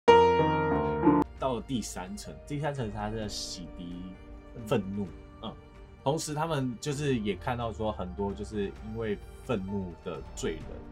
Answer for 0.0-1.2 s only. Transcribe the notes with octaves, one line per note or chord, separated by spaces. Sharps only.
F2 A#4
D#3
D2
D3 F3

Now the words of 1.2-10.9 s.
到了第三层，第三层它是在洗涤愤怒，嗯，同时他们就是也看到说很多就是因为愤怒的罪人，